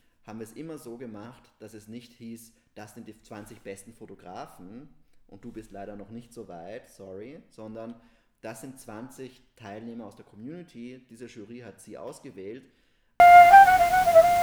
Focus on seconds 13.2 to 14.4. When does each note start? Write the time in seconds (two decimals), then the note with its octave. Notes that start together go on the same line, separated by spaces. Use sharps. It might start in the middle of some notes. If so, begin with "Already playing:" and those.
Already playing: F5
13.51 G5
13.66 F#5
13.79 F5
13.91 F#5
14.05 F5
14.14 E5
14.22 F5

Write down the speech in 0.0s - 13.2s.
haben wir es immer so gemacht, dass es nicht hieß, das sind die 20 besten Fotografen und du bist leider noch nicht so weit, sorry, sondern das sind 20 Teilnehmer aus der Community, diese Jury hat sie ausgewählt,